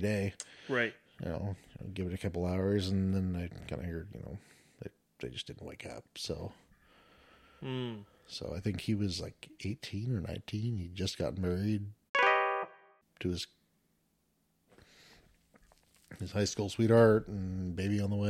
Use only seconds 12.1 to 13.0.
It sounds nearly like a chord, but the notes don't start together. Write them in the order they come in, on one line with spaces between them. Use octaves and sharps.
C#5 B4 G4 D#5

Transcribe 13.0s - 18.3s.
to his his high school sweetheart and baby on the way,